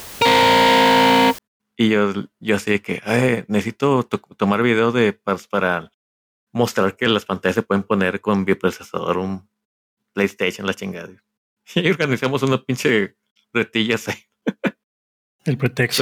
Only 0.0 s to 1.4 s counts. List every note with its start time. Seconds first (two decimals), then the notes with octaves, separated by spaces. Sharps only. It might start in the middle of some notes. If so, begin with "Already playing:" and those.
0.22 C4 A#4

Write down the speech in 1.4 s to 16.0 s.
y yo, yo así de que necesito tomar video de para mostrar que las pantallas se pueden poner con bioprocesador, un PlayStation, la chingada. Y organizamos una pinche retillas ahí. El pretexto.